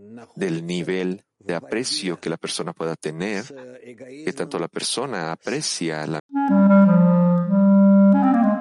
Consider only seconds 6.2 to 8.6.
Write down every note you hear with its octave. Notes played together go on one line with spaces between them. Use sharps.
C#4
G3
G3
F3
G3
C#4
C4
A#3
G#3